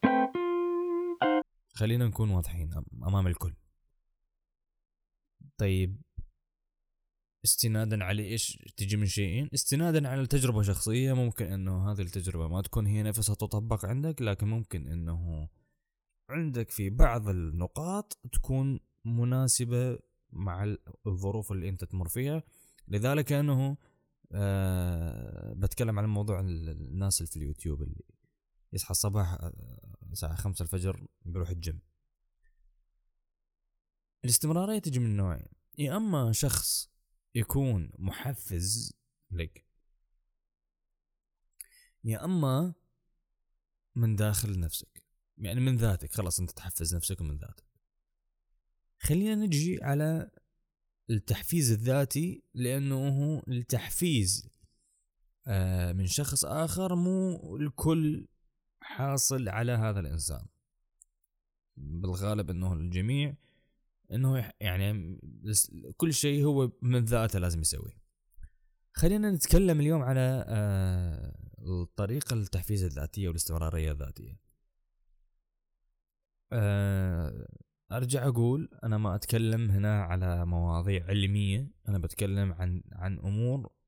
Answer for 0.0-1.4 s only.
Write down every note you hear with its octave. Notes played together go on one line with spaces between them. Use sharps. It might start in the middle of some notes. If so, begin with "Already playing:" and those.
A3 C4 B4 F5 G5
F4
D#4 C5 F5 F#5